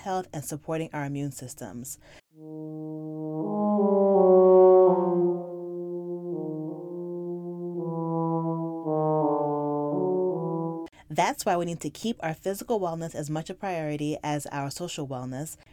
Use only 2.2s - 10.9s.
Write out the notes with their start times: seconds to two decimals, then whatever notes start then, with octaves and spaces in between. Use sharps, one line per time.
2.33 D#3
3.42 G#3
3.78 G3
4.15 F#3
4.87 F3
5.23 F3
6.32 D#3
6.68 F3
7.77 E3
8.85 D#3
9.22 D3
9.94 F#3
10.31 E3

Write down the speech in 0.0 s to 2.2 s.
health, and supporting our immune systems.